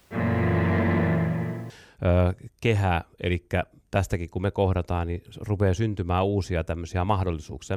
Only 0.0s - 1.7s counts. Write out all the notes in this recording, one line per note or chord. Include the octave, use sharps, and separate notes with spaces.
F#2 A#2 E3 F3 A3 E4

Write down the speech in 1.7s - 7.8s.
ö, kehä, eli tästäkin kun me kohdataan, niin rupeaa syntymään uusia tämmöisiä mahdollisuuksia.